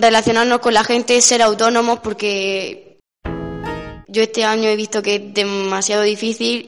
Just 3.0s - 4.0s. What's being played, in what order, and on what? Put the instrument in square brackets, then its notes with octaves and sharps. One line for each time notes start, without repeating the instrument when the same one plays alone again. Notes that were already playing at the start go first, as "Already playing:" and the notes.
[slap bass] D#1 A1 D2 [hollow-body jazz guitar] E3 C4 E4 [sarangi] G#4
[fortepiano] D#4 A#4 A5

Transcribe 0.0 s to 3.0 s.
relacionarnos con la gente, ser autónomos, porque